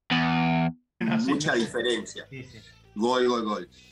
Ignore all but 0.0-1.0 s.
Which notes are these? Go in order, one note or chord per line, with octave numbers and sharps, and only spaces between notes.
E2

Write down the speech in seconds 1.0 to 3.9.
mucha diferencia. Gol, gol, gol.